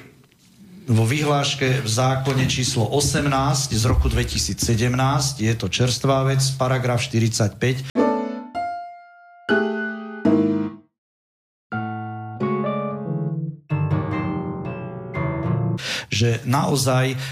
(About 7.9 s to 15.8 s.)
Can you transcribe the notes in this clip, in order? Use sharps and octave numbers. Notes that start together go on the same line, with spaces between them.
A3 B3 C#4 D4 A4 D5
F5
A3 G4 G#4 F#6
G#2 D#3 A#3 E4
A2 A3 F#5 F6
C#3 G#3 A3 F#4 C#6
D5 D#5 D6
D3 E3
G2 D3 D#3 E7
D#2 G#2 C3 F3 F#3 G#3
F1 G#3 G4 C6 A#6 E7
B1 E7
F#1 E2 C#3 C#4 C6 C7
A#2 D3 F3 F#3